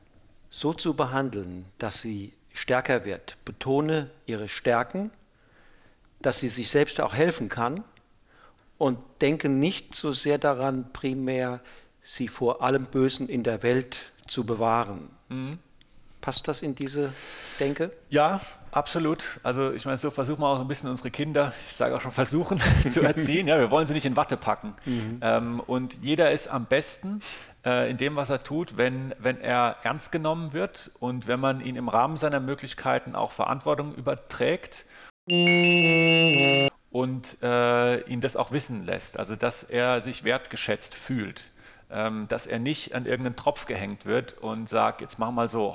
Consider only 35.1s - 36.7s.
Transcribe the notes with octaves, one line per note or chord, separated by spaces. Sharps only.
F3 F7
C#7
E7
E3 E7
F7
C#3 E7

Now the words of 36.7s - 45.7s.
und äh, ihn das auch wissen lässt, also dass er sich wertgeschätzt fühlt, ähm, dass er nicht an irgendeinen Tropf gehängt wird und sagt, jetzt mach mal so,